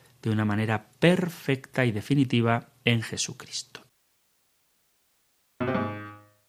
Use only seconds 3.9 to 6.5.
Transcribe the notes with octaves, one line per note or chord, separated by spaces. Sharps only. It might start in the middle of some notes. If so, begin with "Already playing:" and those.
B2
C3
G#2